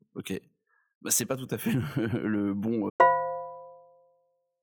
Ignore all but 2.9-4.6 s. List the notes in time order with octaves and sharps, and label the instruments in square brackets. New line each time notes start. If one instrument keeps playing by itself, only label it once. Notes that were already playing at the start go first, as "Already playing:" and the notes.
[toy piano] C5 F5 B5